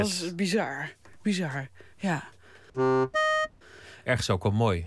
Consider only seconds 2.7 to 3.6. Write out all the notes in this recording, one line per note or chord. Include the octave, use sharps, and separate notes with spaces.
C3
D#5